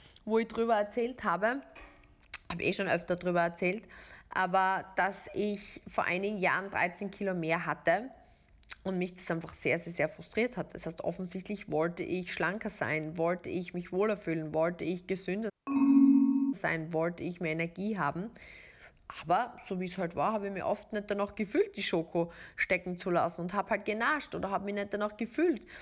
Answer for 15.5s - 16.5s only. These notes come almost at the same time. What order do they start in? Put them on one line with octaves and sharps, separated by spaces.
C#4 C4 A#3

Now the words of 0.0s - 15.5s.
wo ich darüber erzählt habe, habe eh schon öfter darüber erzählt, aber dass ich vor einigen Jahren 13 Kilo mehr hatte und mich das einfach sehr, sehr, sehr frustriert hat. Das heißt, offensichtlich wollte ich schlanker sein, wollte ich mich wohler fühlen, wollte ich gesünder